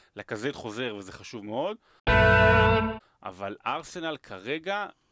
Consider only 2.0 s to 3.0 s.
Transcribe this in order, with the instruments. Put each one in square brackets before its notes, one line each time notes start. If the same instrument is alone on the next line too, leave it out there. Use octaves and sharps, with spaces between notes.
[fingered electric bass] A#1 F#2 [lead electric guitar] A3 [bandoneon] B4